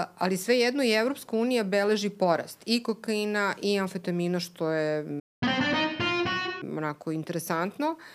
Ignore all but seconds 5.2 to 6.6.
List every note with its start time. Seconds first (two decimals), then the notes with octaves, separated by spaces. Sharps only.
5.43 B3
5.48 C4
5.61 D4
5.74 D#4
6.00 F4
6.26 F#4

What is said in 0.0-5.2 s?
ali svejedno i Evropska unija beleži porast i kokaina i amfetamina, što je